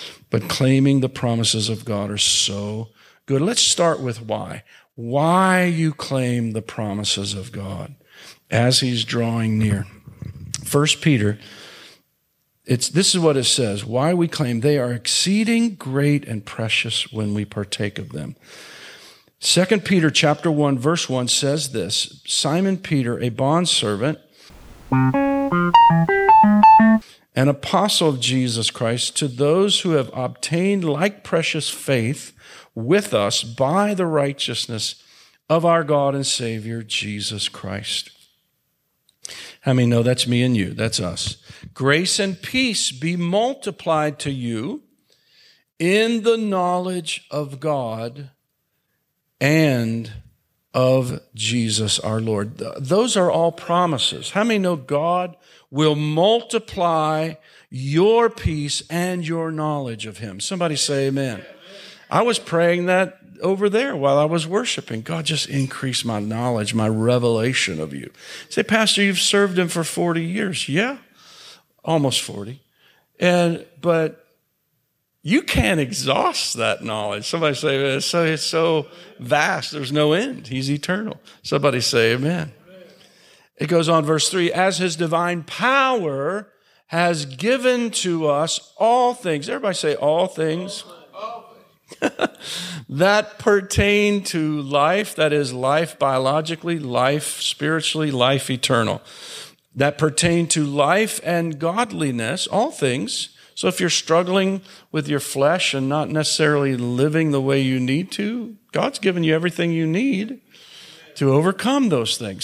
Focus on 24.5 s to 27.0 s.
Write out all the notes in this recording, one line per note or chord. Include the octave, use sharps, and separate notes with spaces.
C3
C#4
F3
A#5
E3
G4
A5
G#3
A5
A3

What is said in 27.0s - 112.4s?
an apostle of Jesus Christ, to those who have obtained like precious faith with us by the righteousness of our God and Savior Jesus Christ. How many know that's me and you? That's us. Grace and peace be multiplied to you in the knowledge of God and of Jesus our Lord. Those are all promises. How many know God will multiply your peace and your knowledge of Him? Somebody say amen. I was praying that over there while I was worshiping. God, just increase my knowledge, my revelation of you. Say, Pastor, you've served him for 40 years. Yeah, almost 40. And, but you can't exhaust that knowledge. Somebody say, so, it's so vast, there's no end. He's eternal. Somebody say, Amen. It goes on, verse 3 As his divine power has given to us all things. Everybody say, All things. that pertain to life, that is life biologically, life spiritually, life eternal. that pertain to life and godliness, all things. So if you're struggling with your flesh and not necessarily living the way you need to, God's given you everything you need to overcome those things.